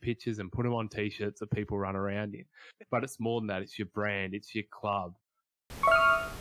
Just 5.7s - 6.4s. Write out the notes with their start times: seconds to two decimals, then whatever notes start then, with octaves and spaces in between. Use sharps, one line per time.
5.83 C#6
5.87 E5
5.91 F6
5.96 D#6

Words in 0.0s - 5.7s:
pictures and put them on t-shirts that people run around in but it's more than that it's your brand it's your club